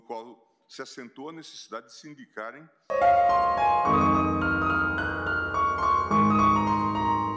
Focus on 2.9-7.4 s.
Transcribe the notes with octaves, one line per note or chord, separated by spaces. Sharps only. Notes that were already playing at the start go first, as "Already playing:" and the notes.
Already playing: C5 C#5 D#5
F5
C6
G#5
F2 D#3 G#3 C#6
D#6
C#6
D#6
F6
D#6
F6
F#6
F6
C#6
C6
C#6
G#2 D#3 G#3 C#6
D#6
C#6
A#5
C6
A#5